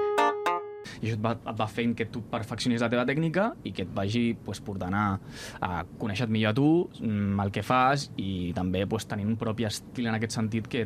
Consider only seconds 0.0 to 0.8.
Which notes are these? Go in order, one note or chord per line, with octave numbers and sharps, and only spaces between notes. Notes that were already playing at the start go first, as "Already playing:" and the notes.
Already playing: G#4
A#3 D4
F3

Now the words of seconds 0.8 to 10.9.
I això et va, et va fent que tu perfeccionis la teva tècnica i que et vagi pues, portant a, a conèixer millor a tu, mm, el que fas i també pues, tenir un propi estil en aquest sentit que